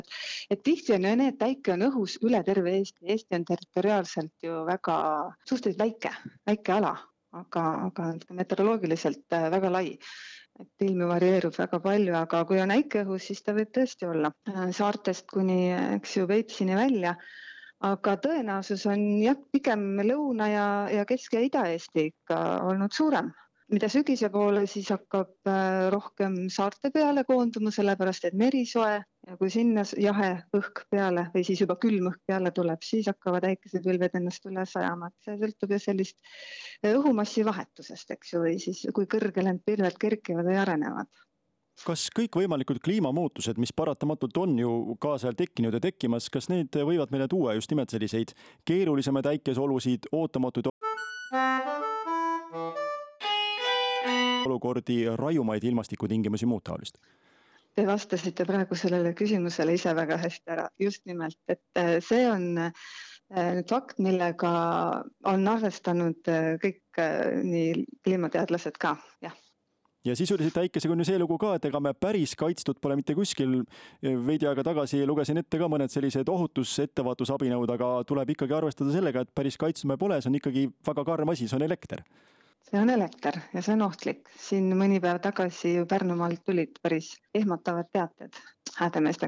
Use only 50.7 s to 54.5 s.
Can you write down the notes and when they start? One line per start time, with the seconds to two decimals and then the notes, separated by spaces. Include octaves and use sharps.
50.83 A4
50.97 F#6
51.32 C4
51.66 D4
51.81 A4
52.06 E4
52.52 E3
52.75 D5
53.21 G#4
53.59 B4 G5
54.04 B3 B5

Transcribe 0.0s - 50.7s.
et, et tihti on ju nii, et äike on õhus üle terve Eesti. Eesti on territoriaalselt ju väga suhteliselt väike, väike ala, aga, aga meteoroloogiliselt äh, väga lai et ilm varieerub väga palju, aga kui on äike õhus, siis ta võib tõesti olla äh, saartest kuni, eks ju, Peipsini välja aga tõenäosus on jah, pigem Lõuna ja, ja Kesk- ja Ida-Eesti ikka olnud suurem. mida sügise poole, siis hakkab äh, rohkem saarte peale koonduma, sellepärast et meri soe ja kui sinna jahe õhk peale või siis juba külm õhk peale tuleb, siis hakkavad äikesepilved ennast üles ajama, et see sõltub ju sellist äh, õhumassi vahetusest, eks ju, või siis kui kõrgele need pilved kerkivad või arenevad kas kõikvõimalikud kliimamuutused, mis paratamatult on ju kaasajal tekkinud ja tekkimas, kas need võivad meile tuua just nimelt selliseid keerulisemaid äikeseolusid, ootamatuid